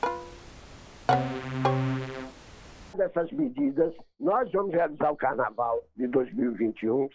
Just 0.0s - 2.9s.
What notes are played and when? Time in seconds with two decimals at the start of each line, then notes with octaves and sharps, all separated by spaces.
0.03 F4 B4
1.09 C3 B3 C#5 F#5
1.65 G4 C5 C#5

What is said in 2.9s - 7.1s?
dessas medidas, nós vamos realizar o carnaval de 2021,